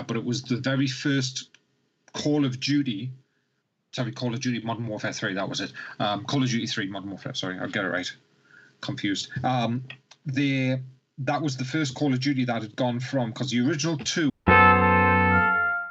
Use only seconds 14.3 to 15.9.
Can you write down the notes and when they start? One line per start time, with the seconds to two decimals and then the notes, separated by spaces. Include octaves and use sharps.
14.48 F#2 B3 A4 C5
14.81 A4
15.32 F5